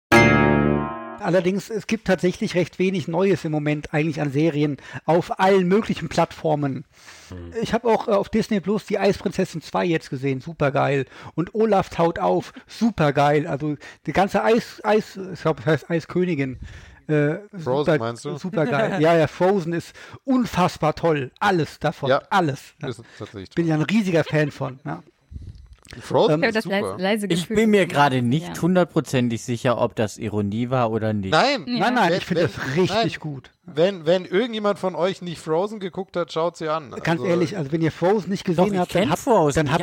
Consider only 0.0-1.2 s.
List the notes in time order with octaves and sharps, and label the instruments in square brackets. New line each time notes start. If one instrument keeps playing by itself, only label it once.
[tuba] D2 [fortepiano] A#2 [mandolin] E4 F#4 C6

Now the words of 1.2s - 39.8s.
Allerdings, es gibt tatsächlich recht wenig Neues im Moment eigentlich an Serien auf allen möglichen Plattformen. Hm. Ich habe auch äh, auf Disney Plus die Eisprinzessin 2 jetzt gesehen. Super geil. Und Olaf taut auf. Super geil. Also die ganze Eis, Eis, ich glaube, es heißt Eiskönigin. Äh, Frozen super, meinst du? Super geil. ja, ja, Frozen ist unfassbar toll. Alles davon. Ja, alles. Ja. Bin ja ein riesiger Fan von. Ja. Frozen ähm, ist super. Leise ich bin mir gerade nicht hundertprozentig ja. sicher, ob das Ironie war oder nicht. Nein, ja. nein, nein, ich finde das richtig nein. gut. Wenn, wenn irgendjemand von euch nicht Frozen geguckt hat, schaut sie an. Ganz also, ehrlich, also wenn ihr Frozen nicht gesehen Doch, habt, dann, habt, dann habt